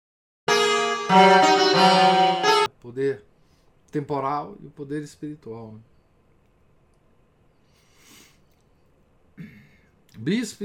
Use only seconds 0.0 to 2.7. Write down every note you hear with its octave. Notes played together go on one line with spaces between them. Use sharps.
A#3 G#4
F#3 G3
D#4
F#4
F3 F#3 F4
G#4 A4